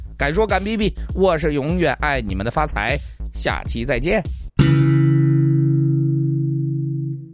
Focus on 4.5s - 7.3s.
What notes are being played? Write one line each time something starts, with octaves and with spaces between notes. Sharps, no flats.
C#3 E3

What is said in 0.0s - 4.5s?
敢说敢逼逼，我是永远爱你们的发财，下期再见，